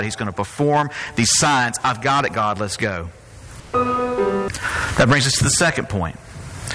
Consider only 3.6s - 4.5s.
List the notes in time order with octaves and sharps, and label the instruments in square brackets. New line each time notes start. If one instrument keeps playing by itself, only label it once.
[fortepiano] B3 [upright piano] D#6
[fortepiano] B3
G3